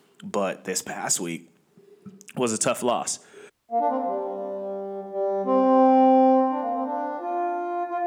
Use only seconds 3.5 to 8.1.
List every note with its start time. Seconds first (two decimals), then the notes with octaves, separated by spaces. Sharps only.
3.71 A#3
3.80 D4
3.89 C4
4.06 G3
5.10 G3
5.46 C4
6.50 D4
6.61 A#3
6.73 C4
6.86 D4
7.20 F4
7.89 F4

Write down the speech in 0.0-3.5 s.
but this past week was a tough loss.